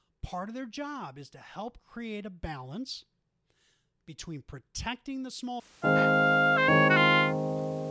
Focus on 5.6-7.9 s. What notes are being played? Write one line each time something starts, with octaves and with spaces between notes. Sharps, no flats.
D#3 G#3 C4 F5
C5
D#3 G#3 C4 C#5
F#4
F4